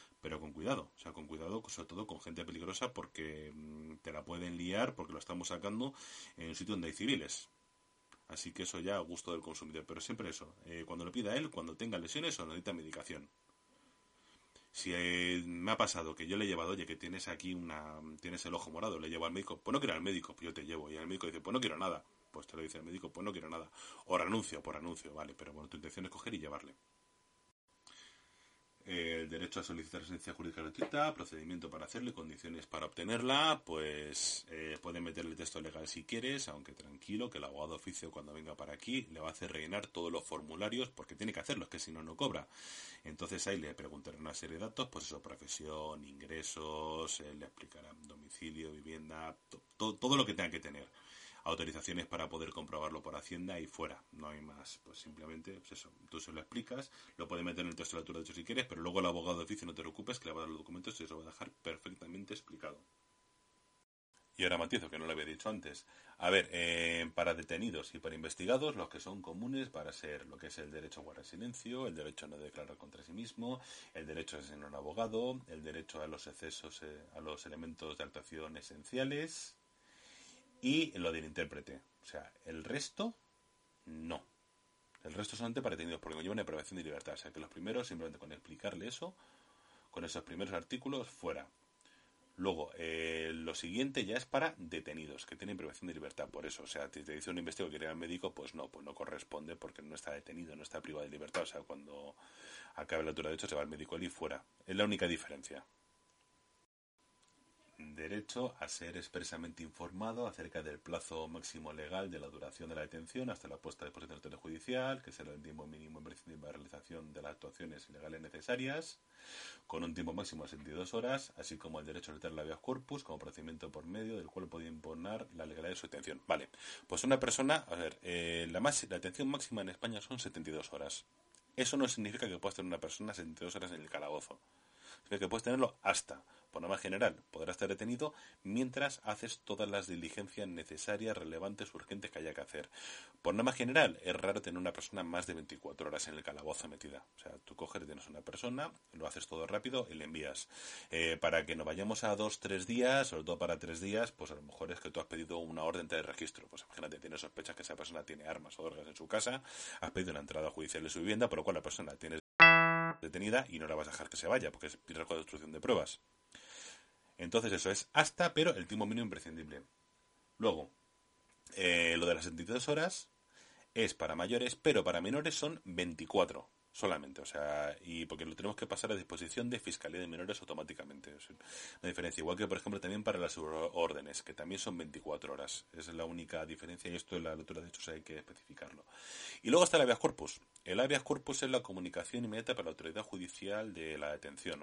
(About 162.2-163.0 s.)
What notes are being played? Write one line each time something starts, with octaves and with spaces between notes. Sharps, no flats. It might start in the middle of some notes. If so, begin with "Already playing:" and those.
E3 E5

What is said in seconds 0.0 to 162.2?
Pero con cuidado. O sea, con cuidado, sobre todo con gente peligrosa porque mm, te la pueden liar porque lo estamos sacando en un sitio donde hay civiles. Así que eso ya a gusto del consumidor. Pero siempre eso. Eh, cuando lo pida él, cuando tenga lesiones o necesita medicación. Si eh, me ha pasado que yo le he llevado, oye, que tienes aquí una, tienes el ojo morado, le llevo al médico, pues no quiero al médico, pues yo te llevo. Y el médico dice, pues no quiero nada pues te lo dice el médico, pues no quiero nada. O renuncio, por renuncio, vale, pero bueno, tu intención es coger y llevarle. El derecho a solicitar asistencia jurídica gratuita, procedimiento para hacerlo y condiciones para obtenerla, pues eh, puede meterle texto legal si quieres, aunque tranquilo, que el abogado oficio cuando venga para aquí le va a hacer rellenar todos los formularios porque tiene que hacerlo, es que si no, no cobra. Entonces ahí le preguntaré una serie de datos, pues eso, profesión, ingresos, le explicará domicilio, vivienda, todo lo que tenga que tener autorizaciones para poder comprobarlo por Hacienda y fuera. No hay más. Pues simplemente, pues eso, tú se lo explicas, lo puedes meter en el texto de lectura de hecho si quieres, pero luego el abogado de oficio no te preocupes que le va a dar los documentos y se lo va a dejar perfectamente explicado. Y ahora matizo, que no lo había dicho antes. A ver, eh, para detenidos y para investigados, los que son comunes para ser lo que es el derecho a guardar silencio, el derecho a no declarar contra sí mismo, el derecho a ser un abogado, el derecho a los excesos, eh, a los elementos de actuación esenciales, y lo del intérprete. O sea, el resto, no. El resto son para detenidos porque llevan una privación de libertad. O sea que los primeros, simplemente con explicarle eso, con esos primeros artículos, fuera. Luego, eh, lo siguiente ya es para detenidos, que tienen privación de libertad. Por eso, o sea, te dice un investigador que al médico, pues no, pues no corresponde porque no está detenido, no está privado de libertad. O sea, cuando acabe la altura de hecho, se va al médico y fuera. Es la única diferencia derecho a ser expresamente informado acerca del plazo máximo legal de la duración de la detención hasta la puesta de posición del judicial, que será el tiempo mínimo imprescindible para la realización de las actuaciones ilegales necesarias, con un tiempo máximo de 72 horas, así como el derecho a retener la habeas corpus como procedimiento por medio del cual puede imponer la legalidad de su detención. Vale, pues una persona, a ver, eh, la, más, la detención máxima en España son 72 horas. Eso no significa que puedas tener una persona 72 horas en el calabozo. Significa que puedes tenerlo hasta por norma general, podrá estar detenido mientras haces todas las diligencias necesarias, relevantes, urgentes que haya que hacer. Por norma general, es raro tener una persona más de 24 horas en el calabozo metida. O sea, tú coges, tienes una persona, lo haces todo rápido y le envías. Eh, para que no vayamos a dos, tres días, sobre todo para tres días, pues a lo mejor es que tú has pedido una orden de registro. Pues imagínate, tienes sospechas que esa persona tiene armas o drogas en su casa, has pedido una entrada judicial de su vivienda, por lo cual la persona la tienes